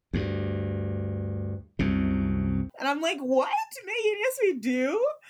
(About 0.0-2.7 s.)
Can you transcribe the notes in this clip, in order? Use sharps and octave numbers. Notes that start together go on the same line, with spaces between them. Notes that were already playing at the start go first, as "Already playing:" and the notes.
D2 G2
C2 F#2 C3